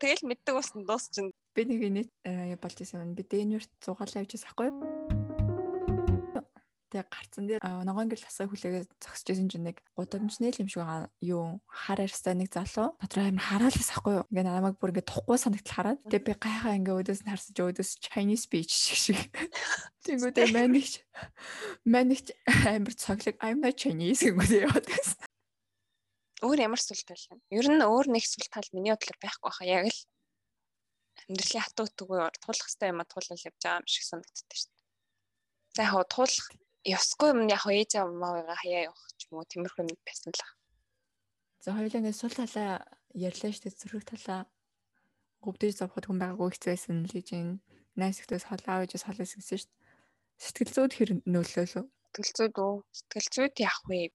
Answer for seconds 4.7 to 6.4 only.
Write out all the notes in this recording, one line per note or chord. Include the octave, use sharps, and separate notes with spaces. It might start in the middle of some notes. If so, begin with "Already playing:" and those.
Already playing: C#4
D#4
G#2
D#4
G#2
F4
F#4
F4
F#4
F4
G#2 F#4
F4
F#2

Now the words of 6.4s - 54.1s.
юу? Тэг гарцсан. Дээр ногоон гэрэл асаа хүлээгээ зогсож байсан чинь нэг гудамжны л юм шиг байгаа юу? Хар арьстай нэг залуу. Дотроо амар хараалаас ахгүй юу? Ингээ намайг бүр ингээ тухгүй санагдал хараад. Тэг би гайхаа ингээ өдөөс нь харсаж өдөөс Chinese speech шиг шиг. Тэнгүүдээ манийч манийч амар цоглог. I'm not Chinese гэнгүүт яваад байсан өөр ямар сул тал юм ер нь өөр нэг сул тал миний бодлоор байхгүй хаа яг л амьдралын хатуу төгөө туулах хэвээр юм туулал явж байгаа юм шиг санагддаг шүү дээ За яг туулах ёсгүй юм яг ээж аав маагаа хаяа явах ч юм уу тиймэрхүү юм байсан л. За хоёулаа ингээд сул талаа ярьлаа шүү дээ зүрх талаа өвдөж завхад хүн байгаагүй байсан л гэж энэ найс ихтэйс холаа авэж холоос гэсэн шүү дээ. Сэтгэл зүйд хэр нөлөөлөө? Сэтгэл зүйд үү? Сэтгэл зүйд яах вэ?